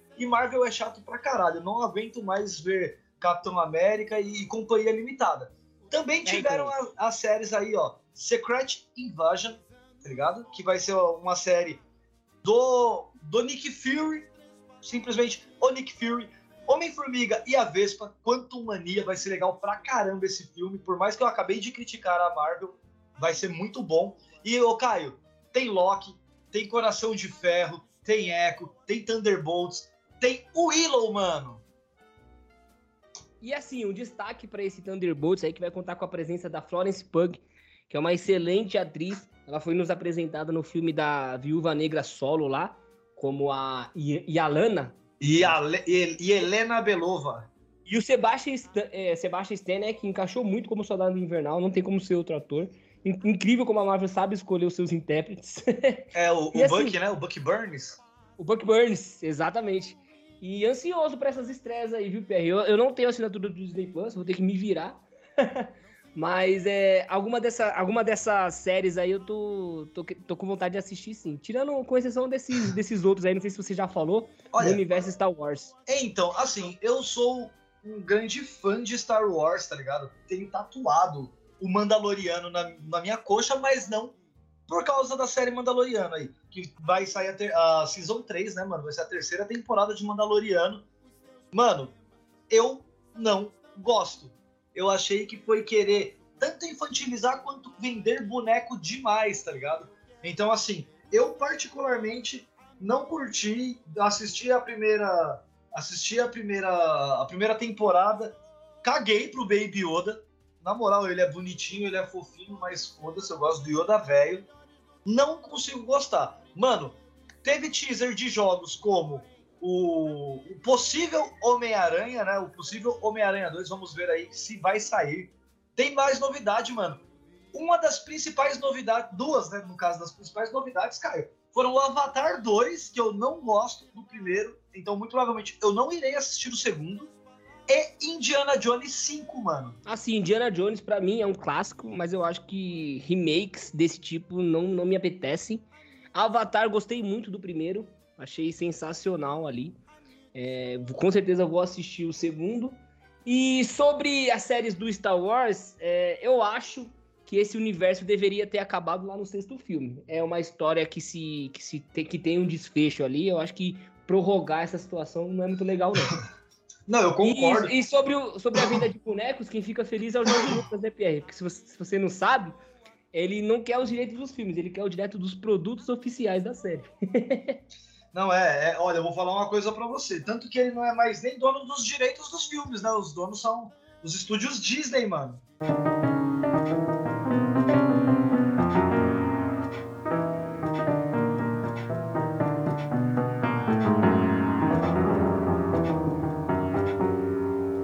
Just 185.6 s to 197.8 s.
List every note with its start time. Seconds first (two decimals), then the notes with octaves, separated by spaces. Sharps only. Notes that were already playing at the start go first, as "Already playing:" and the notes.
Already playing: D#3 D#4
185.69 D3 D4
185.85 D#3 D#4
186.03 C#3 C#4
186.43 D4
186.53 D#3 D#4
186.70 E3 E4
186.87 D#3 D#4
187.05 A#2 A#3
187.25 C4
187.30 B2 B3
187.55 C3 C4
187.69 D4
187.73 C#3 C#4
187.89 B2 B3
188.07 C3 C4
188.32 B2 B3
188.58 F2 F3
188.75 F#2 F#3
188.91 A#2 A#3
190.06 D#4
190.11 E3 E4
190.63 D#3 D#4
190.79 D#4
190.87 D3 D4
191.12 A#2 A#3
191.39 A#2 A#3
191.64 A#2 A#3
191.89 E3 E4
192.15 D#3 D#4
192.40 D3 D4
192.66 D3 D4
192.91 B2 B3
193.17 B2 B3
193.42 A#2 A#3
193.68 A2 A3
193.85 G#2 G#3
194.03 F#2 F#3
194.62 D#3
194.70 E2 E3
194.83 F2 F3
194.95 F#2 F#3
195.05 G#3
195.08 G2 G3
195.21 F#2 F#3
195.47 F2 F3
195.73 E2 E3
195.90 D#3
196.07 D3
196.23 D#3
196.48 F#2 F#3
196.74 G2 G3
196.99 F#2 F#3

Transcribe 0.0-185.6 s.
e Marvel é chato pra caralho. Eu não aguento mais ver Capitão América e, Companhia Limitada. Também é, tiveram então. as, séries aí, ó, Secret Invasion, tá ligado? Que vai ser uma série do, do Nick Fury simplesmente o Nick Fury, Homem-Formiga e a Vespa, Quantum Mania, vai ser legal pra caramba esse filme, por mais que eu acabei de criticar a Marvel, vai ser muito bom. E, ô Caio, tem Loki, tem Coração de Ferro, tem Echo, tem Thunderbolts, tem Willow, mano. E assim, um destaque para esse Thunderbolts aí que vai contar com a presença da Florence Pugh, que é uma excelente atriz. Ela foi nos apresentada no filme da Viúva Negra Solo lá, como a Yalana, e, a, e, e Helena Belova. E o Sebastian, é, Sebastian Stan, né, que encaixou muito como soldado invernal, não tem como ser outro ator. Incrível como a Marvel sabe escolher os seus intérpretes. É, o, o assim, Buck, né? O Buck Burns. O Buck Burns, exatamente. E ansioso para essas estreias aí, viu, Pierre? Eu, eu não tenho assinatura do Disney Plus, vou ter que me virar. Mas é, alguma, dessa, alguma dessas séries aí eu tô, tô, tô, com vontade de assistir sim. Tirando, com exceção desses, desses outros aí, não sei se você já falou, Olha, do universo Star Wars. Então, assim, eu sou um grande fã de Star Wars, tá ligado? Tenho tatuado o Mandaloriano na, na minha coxa, mas não por causa da série Mandaloriano aí. Que vai sair a, ter, a Season 3, né, mano? Vai ser a terceira temporada de Mandaloriano. Mano, eu não gosto eu achei que foi querer tanto infantilizar quanto vender boneco demais, tá ligado? Então, assim, eu particularmente não curti assistir a primeira assisti a primeira a primeira temporada, caguei pro Baby Yoda. Na moral, ele é bonitinho, ele é fofinho, mas foda-se, eu gosto do Yoda velho. Não consigo gostar. Mano, teve teaser de jogos como o, o possível Homem-Aranha, né? O possível Homem-Aranha 2, vamos ver aí se vai sair. Tem mais novidade, mano. Uma das principais novidades, duas, né? No caso das principais novidades, Caio, foram o Avatar 2, que eu não gosto do primeiro, então muito provavelmente eu não irei assistir o segundo. E Indiana Jones 5, mano. Assim, Indiana Jones para mim é um clássico, mas eu acho que remakes desse tipo não, não me apetecem. Avatar, gostei muito do primeiro. Achei sensacional ali. É, com certeza vou assistir o segundo. E sobre as séries do Star Wars, é, eu acho que esse universo deveria ter acabado lá no sexto filme. É uma história que se que se tem, que tem um desfecho ali. Eu acho que prorrogar essa situação não é muito legal não. Não, eu concordo. E, e sobre, o, sobre a venda de bonecos, quem fica feliz é o Jorge Lucas, né, Pierre? Porque se você, se você não sabe, ele não quer os direitos dos filmes, ele quer o direito dos produtos oficiais da série. Não, é, é, olha, eu vou falar uma coisa para você. Tanto que ele não é mais nem dono dos direitos dos filmes, né? Os donos são os estúdios Disney, mano.